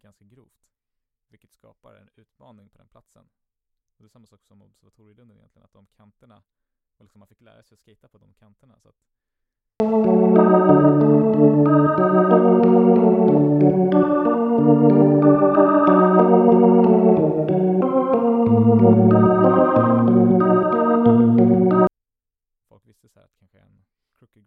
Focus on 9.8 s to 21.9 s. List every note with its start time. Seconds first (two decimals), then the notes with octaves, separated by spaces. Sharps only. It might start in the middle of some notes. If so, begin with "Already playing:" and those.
Already playing: A3
10.04 F#3
10.36 D#4
10.69 D3
11.01 A3
11.34 D3
11.66 D#4
11.98 F#3
12.31 A#3
12.64 F#3
12.96 A3
13.28 D3
13.61 F#3
13.92 D4
14.25 A#3
14.58 D3
14.90 G3
15.22 D4
15.55 D#4
15.87 F#3
16.19 A#3
16.52 F#3
16.84 A3
17.17 D#3
17.49 F#3
17.82 C4
18.14 A#3
18.47 A2
18.79 F#3
19.11 D#4
19.44 C4
19.76 A#2
20.08 F#3
20.40 D#4
20.73 A#3
21.06 A#2
21.38 F#3
21.71 D#4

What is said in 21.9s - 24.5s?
folk visste så här att kanske en crooked